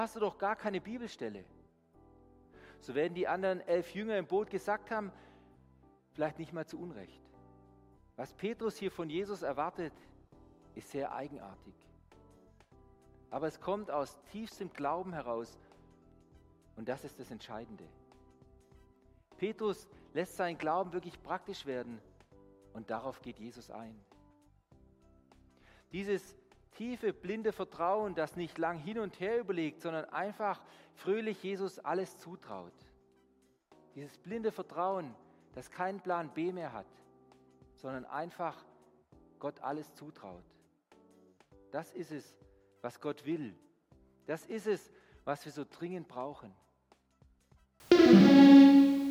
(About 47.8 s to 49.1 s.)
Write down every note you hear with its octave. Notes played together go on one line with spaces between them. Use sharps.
F4
E4
B3
G3
C#4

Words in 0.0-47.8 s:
hast du doch gar keine Bibelstelle. So werden die anderen elf Jünger im Boot gesagt haben, vielleicht nicht mal zu Unrecht. Was Petrus hier von Jesus erwartet, ist sehr eigenartig. Aber es kommt aus tiefstem Glauben heraus und das ist das Entscheidende. Petrus lässt seinen Glauben wirklich praktisch werden und darauf geht Jesus ein. Dieses tiefe, blinde Vertrauen, das nicht lang hin und her überlegt, sondern einfach fröhlich Jesus alles zutraut. Dieses blinde Vertrauen, das keinen Plan B mehr hat, sondern einfach Gott alles zutraut. Das ist es, was Gott will. Das ist es, was wir so dringend brauchen.